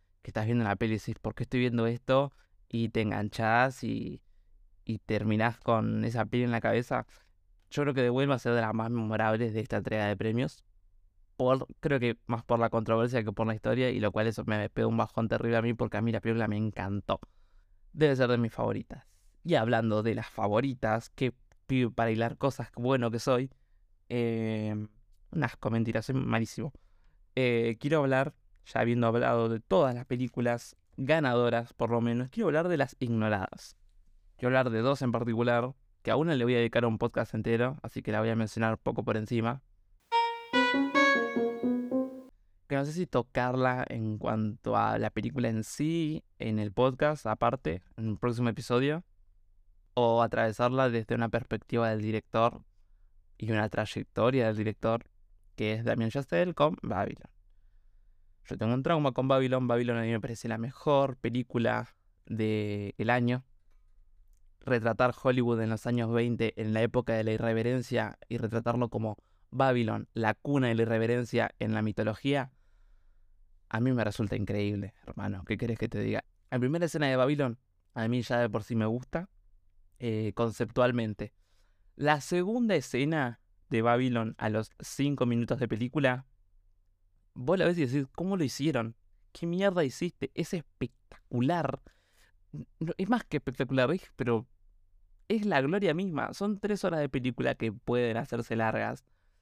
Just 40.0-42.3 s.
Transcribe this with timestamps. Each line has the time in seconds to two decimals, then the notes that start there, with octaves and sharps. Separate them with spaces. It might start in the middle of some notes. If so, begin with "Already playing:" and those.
40.12 A#4
40.53 C4 B4
40.74 C#4
40.94 D4 C#5
41.15 A#3
41.36 A#3
41.63 B3
41.91 C4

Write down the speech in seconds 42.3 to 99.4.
Que no sé si tocarla en cuanto a la película en sí, en el podcast aparte, en un próximo episodio, o atravesarla desde una perspectiva del director y una trayectoria del director, que es Damien Chazelle con Babylon. Yo tengo un trauma con Babylon. Babylon a mí me parece la mejor película del año. Retratar Hollywood en los años 20, en la época de la irreverencia, y retratarlo como Babylon, la cuna de la irreverencia en la mitología, a mí me resulta increíble, hermano. ¿Qué querés que te diga? La primera escena de Babylon, a mí ya de por sí me gusta, eh, conceptualmente. La segunda escena de Babylon a los 5 minutos de película vos ves y decís, ¿cómo lo hicieron? ¿Qué mierda hiciste? Es espectacular. es más que espectacular, ¿ves? Pero es la gloria misma. Son tres horas de película que pueden hacerse largas.